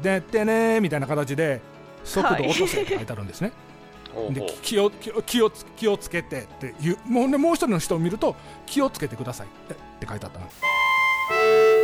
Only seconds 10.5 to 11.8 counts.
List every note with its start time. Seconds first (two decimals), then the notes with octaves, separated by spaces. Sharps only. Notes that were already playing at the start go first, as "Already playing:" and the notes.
10.63 D5 A5 B5 C6
11.30 F#4 G4 A4 E5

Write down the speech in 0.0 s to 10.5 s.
でってねーみたいな形で、速度落とせって書いてあるんですね。で気を気を気をつ気をつけてっていうもう,、ね、もう一人の人を見ると気をつけてくださいって書いてあったの。